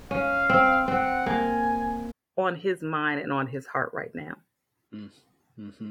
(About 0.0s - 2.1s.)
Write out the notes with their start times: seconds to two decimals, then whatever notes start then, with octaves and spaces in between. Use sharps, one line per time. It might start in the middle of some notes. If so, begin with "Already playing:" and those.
0.10 C#4 F5
0.50 C4
0.88 C4 F#5
1.26 A#3 G#5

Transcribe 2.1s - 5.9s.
on his mind and on his heart right now? Mm-hmm.